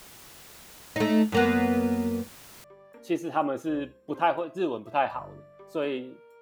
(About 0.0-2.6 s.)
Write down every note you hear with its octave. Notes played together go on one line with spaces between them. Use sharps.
A3 D#4
F#2 A#3 B3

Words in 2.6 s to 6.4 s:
其实他们是不太会日文不太好的，所以